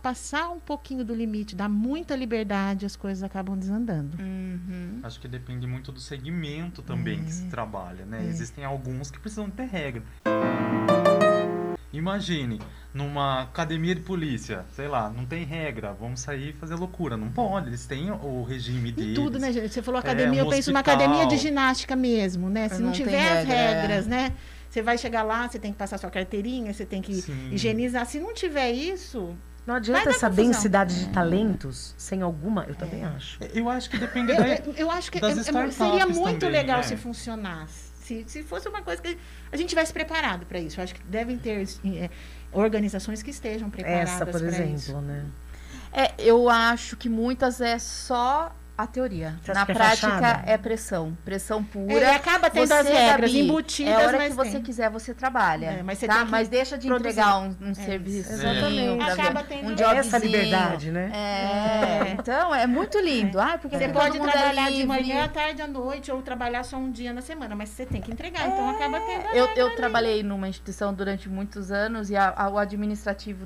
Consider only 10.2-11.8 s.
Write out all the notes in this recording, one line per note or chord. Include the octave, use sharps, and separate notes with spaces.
A2 C5
B1
A2
A2
F3 D5
G#3 D5
F3 D#5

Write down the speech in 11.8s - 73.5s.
Imagine, numa academia de polícia, sei lá, não tem regra, vamos sair e fazer loucura. Não pode, eles têm o regime Em deles. tudo, né, gente? Você falou É, academia, um eu penso numa hospital. academia de ginástica mesmo, né? Se Não não, tiver as regra, é. regras, né? Você vai chegar lá, você tem que passar sua carteirinha, você tem que Sim. higienizar. Se não tiver isso, Não adianta essa confusão. densidade de talentos sem alguma, eu também acho. Eu acho que depende eu, da. eu- acho que das é- é- seria muito também, legal né? se funcionasse. Se, se fosse uma coisa que a gente tivesse preparado para isso. Eu acho que devem ter é, organizações que estejam preparadas Essa, por exemplo, isso. né? É, eu acho que muitas é só a teoria. Você Na é prática fachada? é pressão. Pressão pura. É, e acaba tendo as Você, regras Gabi, embutidas, É a hora mas que você tem. quiser, você trabalha. É, mas você tá? mas deixa de produzir. entregar um, um É, serviço. exatamente. Acaba tendo um essa jobzinho. Essa liberdade, né? É, então é muito lindo. Ah, porque Você pode é trabalhar de manhã, à tarde, à noite, ou trabalhar só um dia na semana, mas você tem que entregar, então acaba tendo. Eu, eu ali. trabalhei numa instituição durante muitos anos e a- a- o administrativo